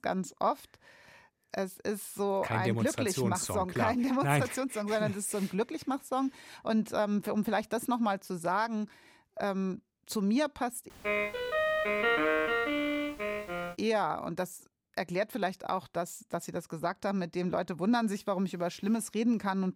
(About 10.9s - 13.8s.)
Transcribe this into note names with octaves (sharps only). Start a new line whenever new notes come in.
G#3
B4
D#5
G#3
A#3
D#3
A#3
D4
G#3
F3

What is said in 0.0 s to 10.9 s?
ganz oft. Es ist so Kein ein Glücklichmachsong, kein Demonstrationssong, sondern es ist so ein Glücklichmachsong. Und ähm, um vielleicht das nochmal zu sagen, ähm, zu mir passt